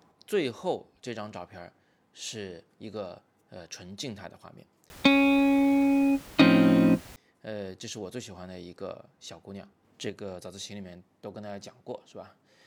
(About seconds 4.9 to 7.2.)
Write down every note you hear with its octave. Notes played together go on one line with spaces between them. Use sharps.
C#4
A2 F3 C4 C#4 D#4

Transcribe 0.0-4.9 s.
最后这张照片是一个呃纯静态的画面，